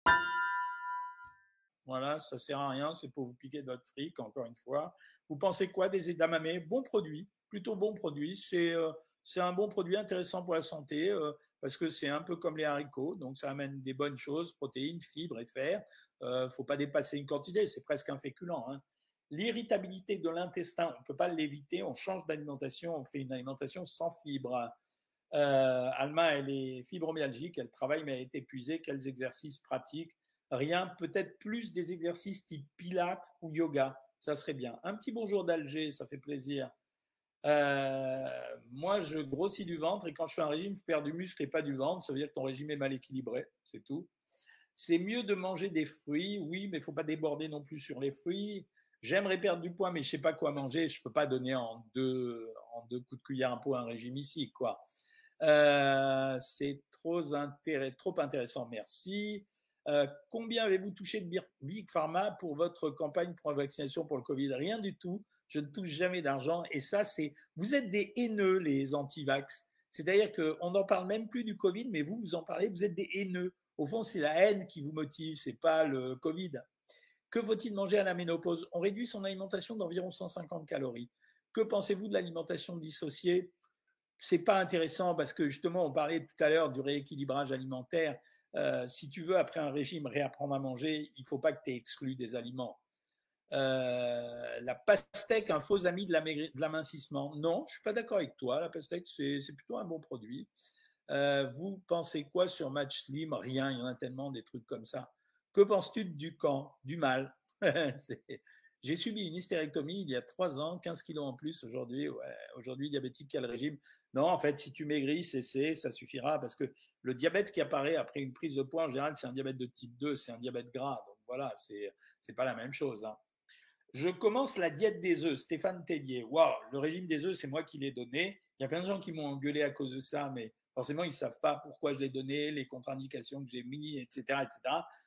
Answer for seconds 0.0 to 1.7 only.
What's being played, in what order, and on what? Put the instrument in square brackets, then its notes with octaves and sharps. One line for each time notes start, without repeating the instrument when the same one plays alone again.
[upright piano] B5 F6 G6 A6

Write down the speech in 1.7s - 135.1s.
Voilà, ça sert à rien. C'est pour vous piquer votre fric, encore une fois. Vous pensez quoi des edamame? Bon produit, plutôt bon produit. C'est c'est un bon produit intéressant pour la santé euh, parce que c'est un peu comme les haricots, donc ça amène des bonnes choses, protéines, fibres et fer. Euh, faut pas dépasser une quantité, c'est presque un féculent. Hein. L'irritabilité de l'intestin, on peut pas l'éviter, on change d'alimentation, on fait une alimentation sans fibres. Euh, Alma, elle est fibromyalgique, elle travaille mais elle est épuisée. Quels exercices pratiques Rien, peut-être plus des exercices type pilates ou yoga, ça serait bien. Un petit bonjour d'Alger, ça fait plaisir. Euh, moi, je grossis du ventre et quand je fais un régime, je perds du muscle et pas du ventre. Ça veut dire que ton régime est mal équilibré, c'est tout. C'est mieux de manger des fruits, oui, mais il faut pas déborder non plus sur les fruits. J'aimerais perdre du poids, mais je sais pas quoi manger. Je peux pas donner en deux, en deux coups de cuillère un pot un régime ici, quoi. Euh, c'est trop, trop intéressant, merci. Euh, combien avez-vous touché de Big Pharma pour votre campagne pour la vaccination pour le Covid? Rien du tout je ne touche jamais d'argent. Et ça, c'est, vous êtes des haineux, les anti-vax. C'est-à-dire qu'on n'en parle même plus du Covid, mais vous, vous en parlez, vous êtes des haineux. Au fond, c'est la haine qui vous motive, c'est pas le Covid. Que faut-il manger à la ménopause? On réduit son alimentation d'environ 150 calories. Que pensez-vous de l'alimentation dissociée? C'est pas intéressant parce que justement, on parlait tout à l'heure du rééquilibrage alimentaire. Euh, si tu veux, après un régime, réapprendre à manger, il faut pas que tu exclu des aliments. Euh, la pastèque, un faux ami de l'amincissement. Non, je suis pas d'accord avec toi. La pastèque, c'est plutôt un bon produit. Euh, vous pensez quoi sur Match Slim? Rien, il y en a tellement des trucs comme ça. Que penses-tu du camp? Du mal J'ai subi une hystérectomie il y a trois ans, 15 kilos en plus aujourd'hui. Ouais, aujourd'hui, diabétique, quel régime Non, en fait, si tu maigris, c'est ça suffira parce que le diabète qui apparaît après une prise de poids, en général, c'est un diabète de type 2, c'est un diabète gras. Donc voilà, c'est c'est pas la même chose. Hein. Je commence la diète des œufs, Stéphane Tellier. Waouh, le régime des œufs, c'est moi qui l'ai donné. Il y a plein de gens qui m'ont engueulé à cause de ça, mais forcément, ils savent pas pourquoi je l'ai donné, les contre-indications que j'ai mis, etc., etc.